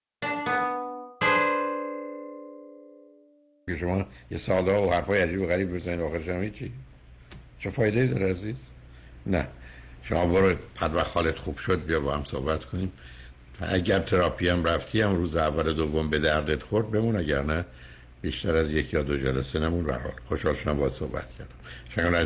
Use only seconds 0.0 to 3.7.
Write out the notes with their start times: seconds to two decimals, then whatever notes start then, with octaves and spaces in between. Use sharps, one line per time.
0.22 D4
0.46 B3
1.21 D4 G#4 B4 C5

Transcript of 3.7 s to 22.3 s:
که شما یه سالا و حرفای عجیب و غریب بزنید. آخرش هم چی چه فایده داره عزیز؟ نه. شما برو هر وقت حالت خوب شد بیا با هم صحبت کنیم. اگر تراپی هم رفتی هم روز اول دوم به دردت خورد بمون. اگر نه بیشتر از یک یا دو جلسه نمون. هر حال خوشحال شدم با صحبت کردم.